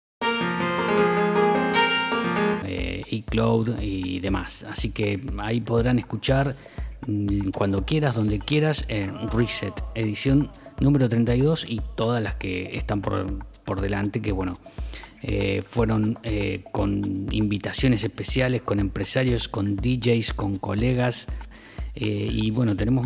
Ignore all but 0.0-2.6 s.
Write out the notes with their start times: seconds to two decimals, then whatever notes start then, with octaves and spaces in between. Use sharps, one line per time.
0.21 A#3 A#4
0.41 F3
0.60 F3 C5
0.78 A#3
0.88 G#3
0.97 F3 G#4
1.17 G#3
1.35 A#3 G#4
1.55 C4
1.74 A#4
2.12 A#3
2.24 F3
2.36 G#3